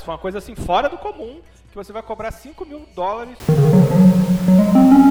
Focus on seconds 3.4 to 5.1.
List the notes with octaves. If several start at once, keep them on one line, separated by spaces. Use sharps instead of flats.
D#3
C#3
D#3
F#3
F3
F3
F#3
F#3
G#3
C4
C#4